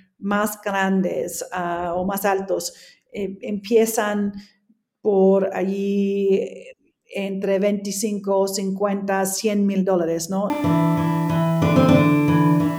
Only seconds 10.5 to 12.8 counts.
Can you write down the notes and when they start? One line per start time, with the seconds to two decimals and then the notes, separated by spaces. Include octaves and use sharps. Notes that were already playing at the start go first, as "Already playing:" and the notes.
Already playing: D4
10.64 E3
10.97 E3
11.29 E3
11.62 D3 D4
11.76 C4
11.89 D4
11.94 D3
12.28 E3
12.60 E3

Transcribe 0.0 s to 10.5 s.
más grandes ah, o más altos. Eh, empiezan por allí entre 25, 50, 100 mil dólares, ¿no?